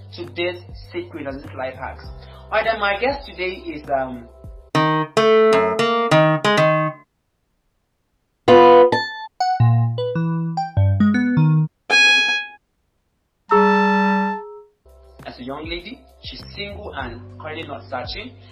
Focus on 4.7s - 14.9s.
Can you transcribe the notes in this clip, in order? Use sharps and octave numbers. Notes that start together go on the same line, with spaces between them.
D#3
A3
F#2
A#3
D#3
G#3
D#3
B3 F4
A5
F#5
A#2
B4
E3
G5
G2
G#3
B3
D#3
G#5
G3 G#4 A5 A#5 E6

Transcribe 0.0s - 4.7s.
to this secret and this life hacks. Alright, then my guest today is um